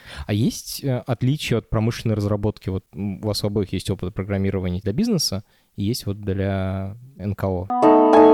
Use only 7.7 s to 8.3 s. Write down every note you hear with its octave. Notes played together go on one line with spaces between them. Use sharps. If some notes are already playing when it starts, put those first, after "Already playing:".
Already playing: B3
A3 D#4
A3 D#4 G#5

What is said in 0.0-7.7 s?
А есть э, отличие от промышленной разработки? Вот у вас у обоих есть опыт программирования для бизнеса, есть вот для НКО.